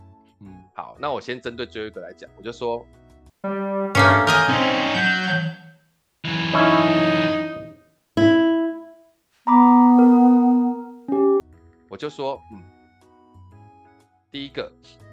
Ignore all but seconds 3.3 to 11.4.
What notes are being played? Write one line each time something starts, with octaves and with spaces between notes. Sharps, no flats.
G3
G2 A3 A#3 C#4
A#4 D#5 G#5 G6
C4 C#4 D#4
F#3 G6
F#2 E3
C#4 D#4 E4
E4
B3 A#5 B5 D6
A#4
C#4 G4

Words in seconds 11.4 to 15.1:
我就说，嗯。第一个，